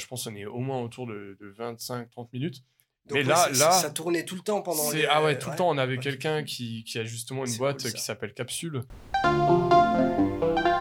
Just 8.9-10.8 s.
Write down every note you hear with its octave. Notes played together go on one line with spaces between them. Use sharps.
G5
D2 F4 F5
C3 F3
D2 F4 F5
C3 F3
G2
E3
G5
F4 F5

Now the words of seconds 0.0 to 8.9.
Je pense qu'on est au moins autour de, de 25-30 minutes. Donc, mais ouais, là- ça- ça, là- ça tournait tout le temps pendant. Les- Ah ouais, tout ouais. le temps, on avait quelqu'un qui, qui a justement une boîte cool, qui s'appelle Capsule.